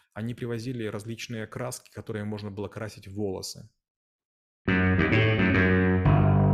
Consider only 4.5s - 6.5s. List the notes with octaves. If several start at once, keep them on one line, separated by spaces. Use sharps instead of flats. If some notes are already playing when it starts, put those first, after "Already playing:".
F#2
D#2
A2
F#2
F#2
G1